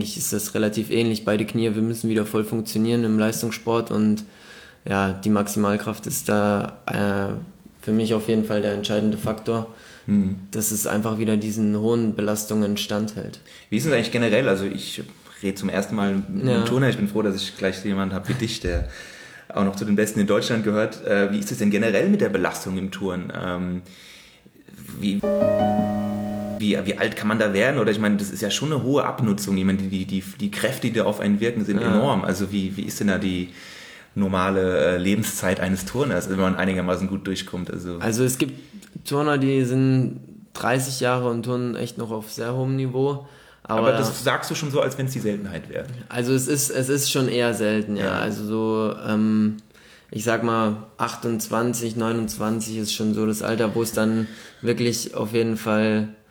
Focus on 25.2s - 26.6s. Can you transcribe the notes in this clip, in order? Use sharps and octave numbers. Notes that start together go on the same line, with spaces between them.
G#3 D5
G#2 D#5
G#2 F#5
G#2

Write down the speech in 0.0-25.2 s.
ich, ist das relativ ähnlich. Beide Knie, wir müssen wieder voll funktionieren im Leistungssport und ja, die Maximalkraft ist da äh, für mich auf jeden Fall der entscheidende Faktor, mhm. dass es einfach wieder diesen hohen Belastungen standhält. Wie ist es eigentlich generell? Also ich rede zum ersten Mal mit ja. einem Turner. Ich bin froh, dass ich gleich jemanden habe wie dich, der auch noch zu den Besten in Deutschland gehört. Äh, wie ist es denn generell mit der Belastung im Touren? Ähm, wie,